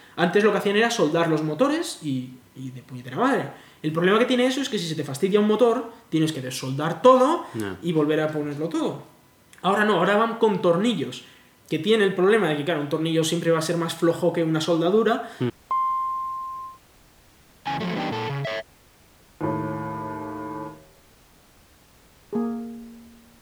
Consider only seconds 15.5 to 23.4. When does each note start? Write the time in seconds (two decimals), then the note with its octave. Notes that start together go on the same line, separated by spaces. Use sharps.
15.71 C6
17.67 E2 C#3 G#5
17.80 F3 F#3 A3
17.96 E3 G3 B3 D4 D#4 G5
18.11 A#2 A4
18.30 C#3
18.45 C#5 E5
19.41 D#2 A2
22.33 A#3 G#4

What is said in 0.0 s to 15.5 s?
antes lo que hacían era soldar los motores y, y de puñetera madre. El problema que tiene eso es que si se te fastidia un motor, tienes que desoldar todo y volver a ponerlo todo. Ahora no, ahora van con tornillos, que tiene el problema de que, claro, un tornillo siempre va a ser más flojo que una soldadura,